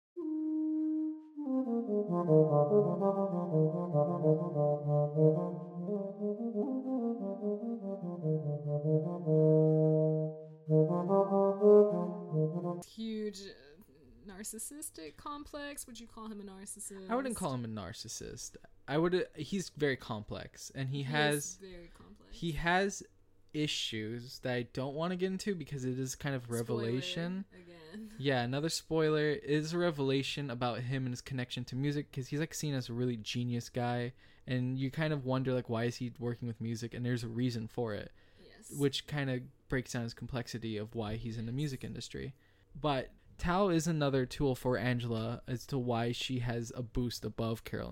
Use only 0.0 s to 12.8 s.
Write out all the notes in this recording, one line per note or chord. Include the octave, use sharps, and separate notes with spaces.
F4
D#4
D4
C4
A#3
G#3
F3
D#3
D3
G#3
F3
G3
G3
F3
D#3
F3
D3
F3
D#3
F3
D3
D3
D#3
F3
F3
G#3
G3
G#3
A#3
G#3
D4
C4
C4
A#3
G3
G#3
A#3
G3
F3
D#3
D3
D3
D#3
F3
D#3
D#3
F3
G3
G3
G#3
F3
D#3
F3
F3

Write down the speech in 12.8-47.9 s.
huge uh, narcissistic complex. Would you call him a narcissist? I wouldn't call him a narcissist. I would. He's very complex, and he, He has very complex. he has issues that I don't want to get into because it is kind of revelation. again. Yeah, another spoiler is a revelation about him and his connection to music because he's like seen as a really genius guy, and you kind of wonder like why is he working with music, and there's a reason for it, Yes. which kind of breaks down his complexity of why he's in the music industry. But Tao is another tool for Angela as to why she has a boost above Carol